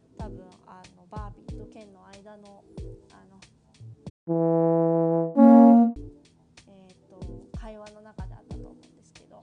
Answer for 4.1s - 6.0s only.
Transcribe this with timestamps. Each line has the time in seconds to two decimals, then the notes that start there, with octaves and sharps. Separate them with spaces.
4.29 E3
5.36 A#3 C#4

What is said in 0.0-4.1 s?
多分あのバービーと剣の間のあの、